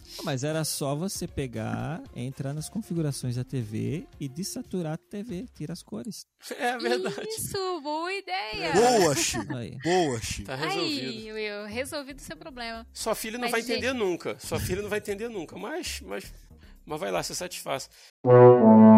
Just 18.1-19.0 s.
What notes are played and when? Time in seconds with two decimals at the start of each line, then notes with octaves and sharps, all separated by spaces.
18.26 B2 B3
18.59 A2 A3